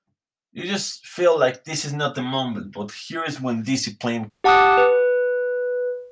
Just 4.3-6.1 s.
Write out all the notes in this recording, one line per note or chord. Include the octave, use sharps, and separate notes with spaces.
G4 F#5 A5 D6 D#6 F#6
B4